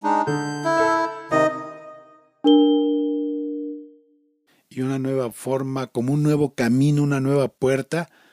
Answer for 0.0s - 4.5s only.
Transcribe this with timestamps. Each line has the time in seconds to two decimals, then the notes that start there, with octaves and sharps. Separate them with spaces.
0.04 G#3 D4 D#4
0.27 D3 G6
0.64 E4
0.77 A4 E5
1.31 C3 D#3 D#4 D#5
2.44 D4 A#4 G7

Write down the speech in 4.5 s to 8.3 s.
y una nueva forma, como un nuevo camino, una nueva puerta